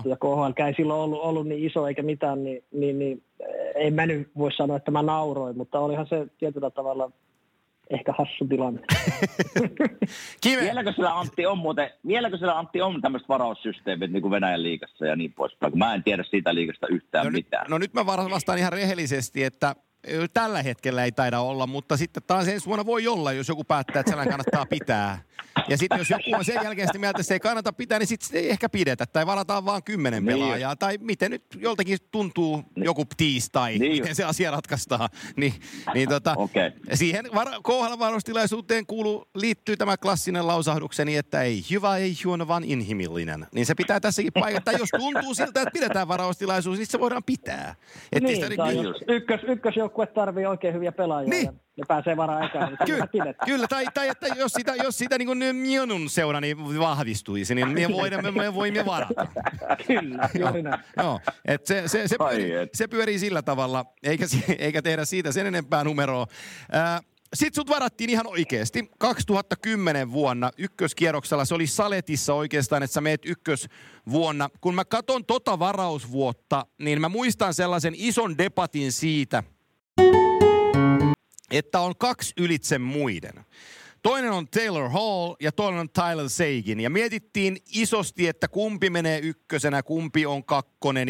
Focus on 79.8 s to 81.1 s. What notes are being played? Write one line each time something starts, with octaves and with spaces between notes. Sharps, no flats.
F#4
A4
G#4
C#3
D3